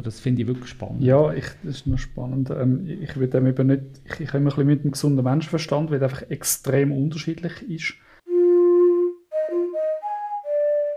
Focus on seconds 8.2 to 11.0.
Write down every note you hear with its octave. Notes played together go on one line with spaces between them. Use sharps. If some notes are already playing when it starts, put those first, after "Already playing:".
F4
D#5
F4
D#5
G#5
D5